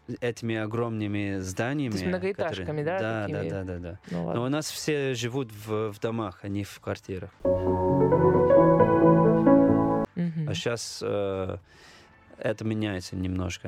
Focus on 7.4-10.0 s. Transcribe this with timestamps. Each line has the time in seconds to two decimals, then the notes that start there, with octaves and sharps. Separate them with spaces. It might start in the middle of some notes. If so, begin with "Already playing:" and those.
7.45 F#2 C#5
7.67 F#2
7.89 C#3
8.00 A4
8.12 E3 B4
8.24 F#4
8.34 B3 B4
8.50 C#5
8.57 E3
8.64 C#5
8.79 A2 B4
9.01 E3
9.25 A3
9.46 C#4
9.68 A2